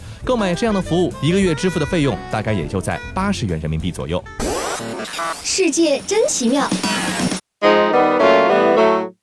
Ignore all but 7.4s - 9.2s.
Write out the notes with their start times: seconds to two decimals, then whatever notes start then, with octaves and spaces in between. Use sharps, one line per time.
7.63 G#2 F3 G#3 C4 D#4
7.91 D#3 G3 B3 D#4
8.19 A#2 F#3 A3 C#4 F4
8.48 A2 E3 G3 B3
8.76 A2 F#3 A3